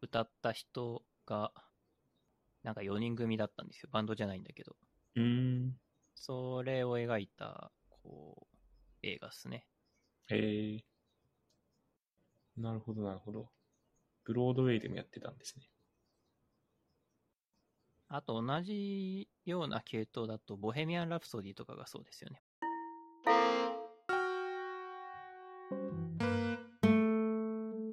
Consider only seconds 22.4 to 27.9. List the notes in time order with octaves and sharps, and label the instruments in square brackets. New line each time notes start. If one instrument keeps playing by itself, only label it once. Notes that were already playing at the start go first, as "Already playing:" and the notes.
[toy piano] E4
[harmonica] A#3 C4 [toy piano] E4 A4 F5
[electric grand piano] F#4 G5 [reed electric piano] F6
[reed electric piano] G3 C#4 C5
F#2 E3
[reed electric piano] G2 [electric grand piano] A#3 B4
[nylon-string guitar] A3